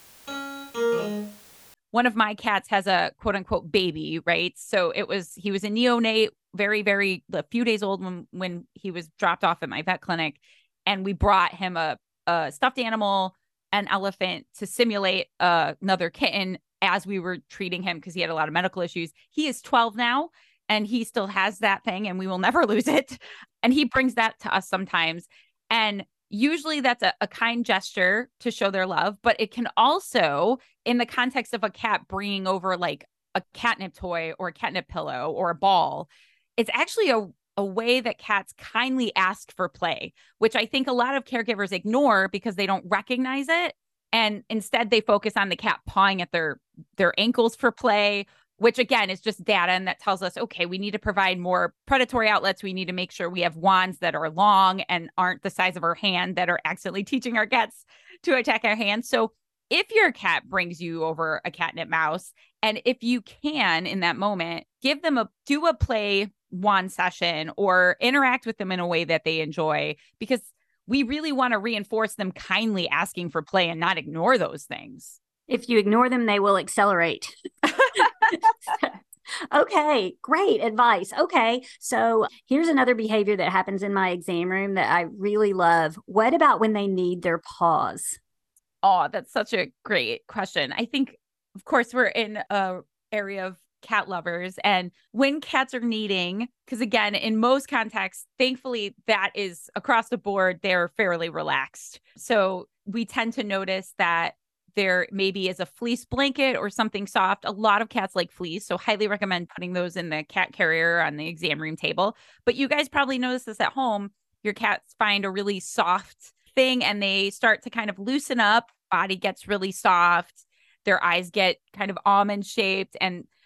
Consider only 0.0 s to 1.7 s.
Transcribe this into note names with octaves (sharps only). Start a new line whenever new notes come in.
C#4
A#3
F3
G#3